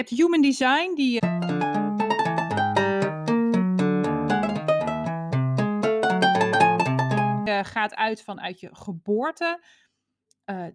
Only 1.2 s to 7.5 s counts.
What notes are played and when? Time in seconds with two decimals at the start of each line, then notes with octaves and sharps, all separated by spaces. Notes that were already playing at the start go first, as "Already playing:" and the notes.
1.23 F3 E5
1.42 F5
1.49 D3
1.61 G#5
1.74 G#3
2.00 A3 A5
2.10 A#5
2.19 A5
2.25 E3
2.38 A5
2.51 G#2
2.57 G5
2.76 G3 A#5
3.02 D#3
3.28 A#3
3.54 F#3
3.79 D3
4.04 D#2
4.30 G#3 F#5
4.43 E5
4.49 F5
4.56 D#3
4.68 D#5
4.81 D#2
4.87 E5
5.06 E3
5.33 C3
5.58 G#3
5.83 A3 F5
6.03 F#5
6.10 F#3
6.22 G5
6.35 A2
6.41 A5
6.53 G5
6.60 F3 G#5
6.80 A5
6.86 C3
6.99 A5
7.11 G#3
7.17 G#5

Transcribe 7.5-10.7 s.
uh, gaat uit vanuit je geboorte, uh,